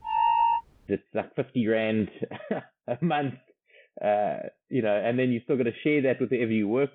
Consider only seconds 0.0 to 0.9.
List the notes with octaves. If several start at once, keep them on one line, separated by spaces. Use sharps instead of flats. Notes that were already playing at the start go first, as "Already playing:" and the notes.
A5 A#5